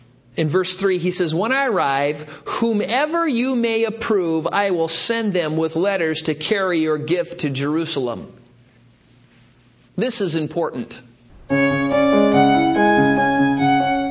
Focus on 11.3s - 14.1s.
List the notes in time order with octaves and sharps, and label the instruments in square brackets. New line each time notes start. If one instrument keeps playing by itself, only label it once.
[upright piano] C#3 [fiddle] C#5
[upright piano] C#3
[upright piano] C#4 [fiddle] D5
[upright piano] G#3
[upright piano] C#3 [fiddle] F#5
[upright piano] E4
[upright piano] G#3 [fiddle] G#5
[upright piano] C#3
[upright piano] C#4 [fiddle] G#5
[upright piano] C#3
[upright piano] C#3 [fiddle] F#5
[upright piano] C#4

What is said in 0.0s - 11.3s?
in verse 3. He says, When I arrive, whomever you may approve, I will send them with letters to carry your gift to Jerusalem. This is important.